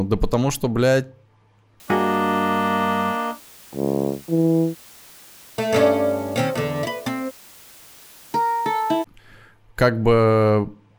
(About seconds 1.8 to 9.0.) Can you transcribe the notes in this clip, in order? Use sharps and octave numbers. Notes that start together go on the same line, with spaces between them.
G2 A#3 D4 F#4 G#4 D#5
C#2
E3
A3
G2 C#4 D4
D#3 C4 C#4
E2 D3
E4 B4
C4
A#4
A4
E4